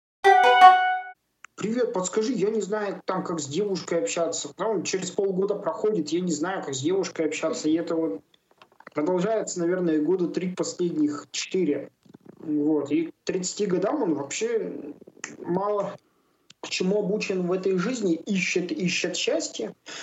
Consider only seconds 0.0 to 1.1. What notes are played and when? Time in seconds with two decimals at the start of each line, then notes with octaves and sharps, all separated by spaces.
0.24 G4 F#5
0.43 B4
0.61 F#4